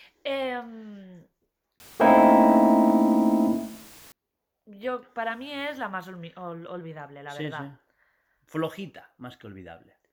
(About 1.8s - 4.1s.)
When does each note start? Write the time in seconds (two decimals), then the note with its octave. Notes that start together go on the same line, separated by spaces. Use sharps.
2.00 A3 A#3 C4 C#4 D#4 E4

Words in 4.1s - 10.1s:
yo, para mí es la más ol- olvidable, la Sí, verdad. sí. Flojita, más que olvidable.